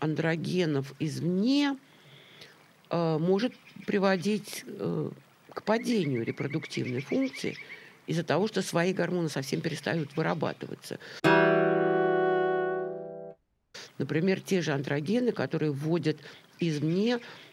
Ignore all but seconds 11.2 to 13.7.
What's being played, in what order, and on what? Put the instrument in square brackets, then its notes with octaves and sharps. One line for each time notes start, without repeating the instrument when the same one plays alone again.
[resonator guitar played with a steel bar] E3 G3 [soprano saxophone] F#4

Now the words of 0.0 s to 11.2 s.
андрогенов извне э, может приводить э, к падению репродуктивной функции из-за того, что свои гормоны совсем перестают вырабатываться.